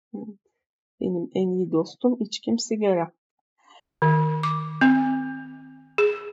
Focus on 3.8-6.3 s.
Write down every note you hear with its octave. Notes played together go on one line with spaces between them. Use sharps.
D#3
D6
C4
G#4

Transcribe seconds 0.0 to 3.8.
Benim en iyi dostum içkim sigara.